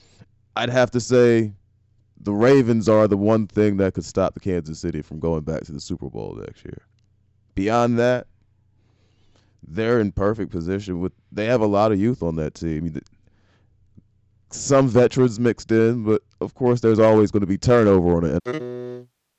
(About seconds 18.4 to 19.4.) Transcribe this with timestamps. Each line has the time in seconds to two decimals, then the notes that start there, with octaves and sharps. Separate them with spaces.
18.46 B2
18.53 D#3
18.59 B2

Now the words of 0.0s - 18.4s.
I'd have to say the Ravens are the one thing that could stop the Kansas City from going back to the Super Bowl next year. Beyond that, they're in perfect position with they have a lot of youth on that team. Some veterans mixed in, but of course there's always going to be turnover on an